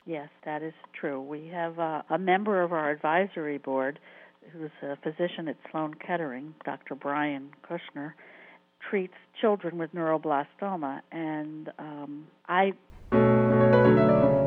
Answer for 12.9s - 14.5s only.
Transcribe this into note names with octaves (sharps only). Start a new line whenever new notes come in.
B2 A3 C#4
B2 A3 C#4
C#5
B4
D3 F#3 A3 C#4 C#5
E5
D5
C#3 F#3 C#4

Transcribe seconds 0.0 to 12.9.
Yes, that is true. We have a, a member of our advisory board who's a physician at Sloan Kettering, Dr. Brian Kushner, treats children with neuroblastoma. And um, I